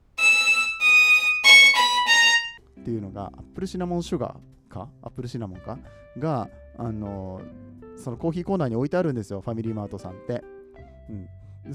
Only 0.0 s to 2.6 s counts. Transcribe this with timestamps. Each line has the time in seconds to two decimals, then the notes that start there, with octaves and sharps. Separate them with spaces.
0.19 E6
0.81 D#6
1.44 C#6
1.75 B5
2.07 A#5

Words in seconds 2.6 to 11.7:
っていうのが、アップルシナモンシュガーか？アップルシナモンか？が、あの、そのコーヒーコーナーに置いてあるんですよ、ファミリーマートさんって。うん。